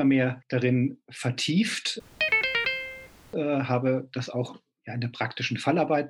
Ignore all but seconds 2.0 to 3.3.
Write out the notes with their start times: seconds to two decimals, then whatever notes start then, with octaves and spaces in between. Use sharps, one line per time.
2.21 D#5
2.32 A4
2.43 C5
2.55 A#4
2.66 C5